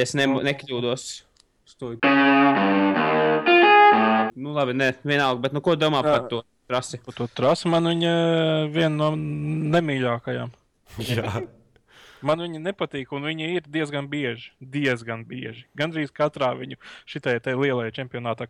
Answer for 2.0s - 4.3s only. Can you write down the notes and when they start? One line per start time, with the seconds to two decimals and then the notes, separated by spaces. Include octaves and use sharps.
2.04 C#3
2.56 G2
2.96 D#2
3.47 F4
3.63 G#4
3.93 A2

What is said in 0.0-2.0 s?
es ne, nekļūdos, sto,